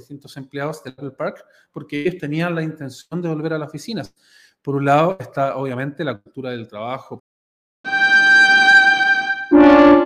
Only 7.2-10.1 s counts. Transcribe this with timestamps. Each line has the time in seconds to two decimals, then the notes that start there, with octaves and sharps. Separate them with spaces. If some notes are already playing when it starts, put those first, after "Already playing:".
7.91 G5 G6
9.51 C#4 D4 F4